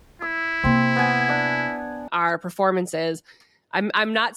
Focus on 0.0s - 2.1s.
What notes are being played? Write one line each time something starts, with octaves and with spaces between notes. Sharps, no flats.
E4 E6
C3 A#3 C4
B3 G#5
D4 F#5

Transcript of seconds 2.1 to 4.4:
our performances. I'm i'm not